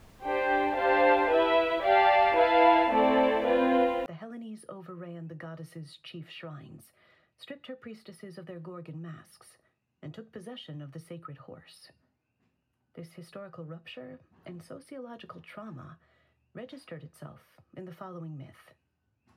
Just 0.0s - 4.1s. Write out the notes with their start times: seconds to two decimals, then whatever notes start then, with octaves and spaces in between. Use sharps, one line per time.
0.22 D4 G4 C5 G5
0.76 D4 G4 C5 F5 A5
1.30 E4 B4 E5
1.83 G4 D5 F5 A5
2.36 E4 B4 F5 A5
2.90 A3 C4 E4 A4 D5
3.44 C4 F4 B4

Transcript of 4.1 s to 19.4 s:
the Hellenes overran the goddess's chief shrines, stripped her priestesses of their Gorgon masks, and took possession of the sacred horse. This historical rupture and sociological trauma registered itself in the following myth.